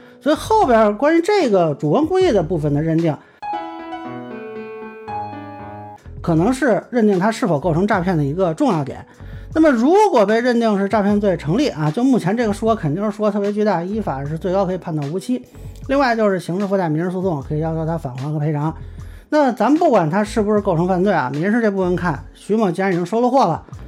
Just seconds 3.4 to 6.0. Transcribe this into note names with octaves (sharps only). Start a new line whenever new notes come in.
G#5
E4 F#5
E4
F#5
B2
A3
A3
A3
G#2 G#5
D4
G#2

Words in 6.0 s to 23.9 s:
可能是认定他是否构成诈骗的一个重要点。那么如果被认定是诈骗罪成立啊，就目前这个数额肯定是数额特别巨大，依法是最高可以判断无期。另外就是刑事附带民事诉讼，可以要求他返还和赔偿。那咱不管他是不是构成犯罪啊，民事这部分看，徐某既然已经收了货了。